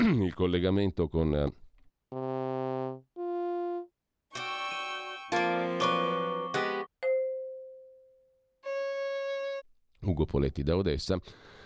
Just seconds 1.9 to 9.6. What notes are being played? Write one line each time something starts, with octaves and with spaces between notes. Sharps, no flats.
C3
F4
F#4 D5 G5 C#6 E6
D#7
F3 A#3 C4 F4 A4 D5
F#3 D4 B4 C#6 D6 G7
G#3 B3 G4 F#5
C5
C#5